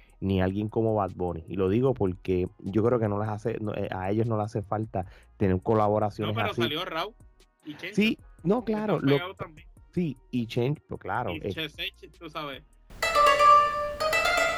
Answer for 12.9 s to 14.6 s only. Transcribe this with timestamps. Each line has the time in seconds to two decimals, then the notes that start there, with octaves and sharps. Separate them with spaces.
13.02 E5
13.15 D5
13.26 C#5
13.39 D5
14.00 D#5
14.13 E5
14.25 F5
14.37 E5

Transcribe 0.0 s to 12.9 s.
ni alguien como Bad Bunny. Y lo digo porque yo creo que no les hace, eh, a ellos no les hace falta tener colaboraciones. No, pero salió Raúl y Sí, no, claro. sí, y Change, pues claro. Y tú sabes